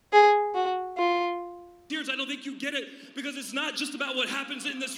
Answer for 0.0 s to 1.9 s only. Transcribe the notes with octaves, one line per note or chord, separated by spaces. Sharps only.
G#4
F#4
F4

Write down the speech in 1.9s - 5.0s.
years. I don't think you get it because it's not just about what happens in this